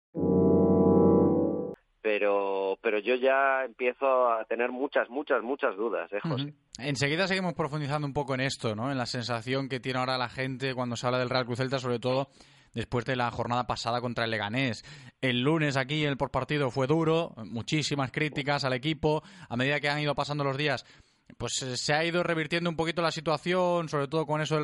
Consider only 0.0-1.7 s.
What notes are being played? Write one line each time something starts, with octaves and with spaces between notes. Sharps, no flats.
G1 F#2 A2 D3 E3 G3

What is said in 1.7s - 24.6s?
pero pero yo ya empiezo a tener muchas muchas muchas dudas ¿eh, José? Enseguida seguimos profundizando un poco en esto, ¿no? En la sensación que tiene ahora la gente cuando se habla del Real Cruz Celta, sobre todo después de la jornada pasada contra el Leganés. El lunes aquí el por partido fue duro, muchísimas críticas al equipo. A medida que han ido pasando los días, pues eh, se ha ido revirtiendo un poquito la situación, sobre todo con eso del